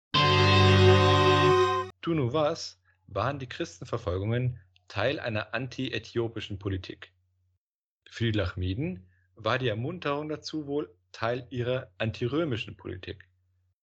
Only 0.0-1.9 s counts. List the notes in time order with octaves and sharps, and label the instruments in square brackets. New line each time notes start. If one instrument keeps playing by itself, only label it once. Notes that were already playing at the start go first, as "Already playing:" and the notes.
[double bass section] G2 [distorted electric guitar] D3 D4 [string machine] F#4 D#6 A#6 [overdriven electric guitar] C5